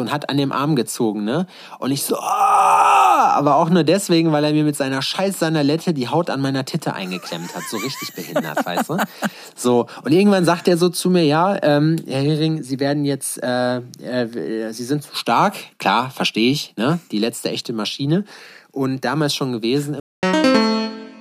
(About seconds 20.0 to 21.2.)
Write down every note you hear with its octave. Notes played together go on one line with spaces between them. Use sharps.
F#3
D#4
C4
A3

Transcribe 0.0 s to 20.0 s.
und hat an dem Arm gezogen, ne? Und ich so, ah! aber auch nur deswegen, weil er mir mit seiner scheiß Sandalette die Haut an meiner Titte eingeklemmt hat. So richtig behindert, weißt du? So, und irgendwann sagt er so zu mir, ja, ähm, Herr Hering, Sie werden jetzt, äh, äh, Sie sind zu stark. Klar, verstehe ich, ne? Die letzte echte Maschine. Und damals schon gewesen immer.